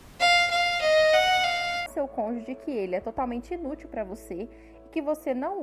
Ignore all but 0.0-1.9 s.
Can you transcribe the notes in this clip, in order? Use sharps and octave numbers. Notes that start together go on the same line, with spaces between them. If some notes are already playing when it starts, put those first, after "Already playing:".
F5
F5
D#5
F#5
F5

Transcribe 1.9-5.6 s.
seu cônjuge que ele é totalmente inútil para você e que você não